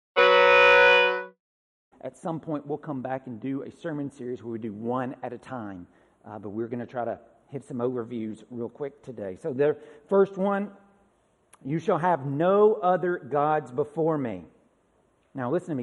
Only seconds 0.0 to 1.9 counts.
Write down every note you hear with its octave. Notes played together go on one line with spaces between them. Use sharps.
F#3 B4